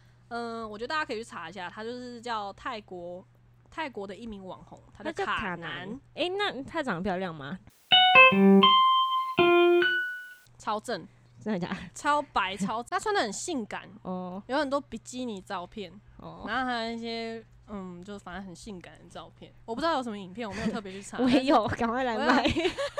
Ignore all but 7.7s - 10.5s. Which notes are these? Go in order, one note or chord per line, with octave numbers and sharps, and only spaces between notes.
F#5
C5
G3
C6
F4
F#6